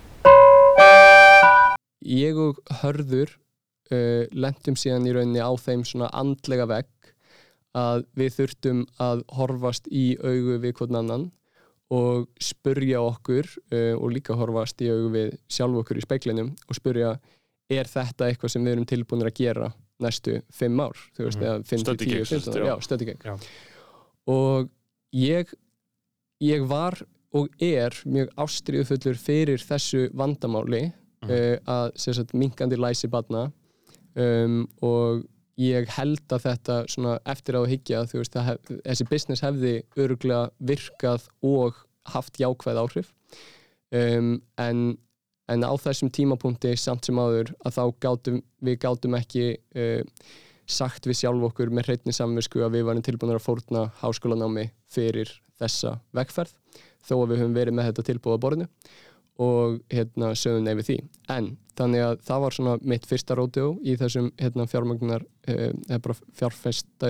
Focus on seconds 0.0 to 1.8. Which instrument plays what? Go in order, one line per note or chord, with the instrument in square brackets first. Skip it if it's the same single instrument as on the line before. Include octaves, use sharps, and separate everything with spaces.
[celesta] C#5 B5 C6
[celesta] D5 D6 [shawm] G5
[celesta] B5 F#6